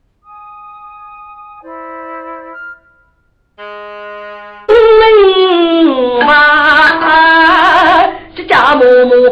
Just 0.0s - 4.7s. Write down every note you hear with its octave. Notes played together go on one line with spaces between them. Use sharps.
G#5 D#6
E4 C5 D5
F6
G#3